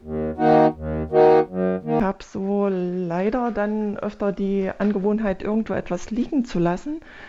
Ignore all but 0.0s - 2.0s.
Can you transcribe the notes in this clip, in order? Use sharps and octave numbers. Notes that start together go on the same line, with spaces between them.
D#2
D#3 A#3 D#4 F#4
D#2
D#3 A#3 D#4 F#4
F#2
D#3 A#3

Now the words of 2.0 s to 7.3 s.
habe so leider dann öfter die Angewohnheit, irgendwo etwas liegen zu lassen.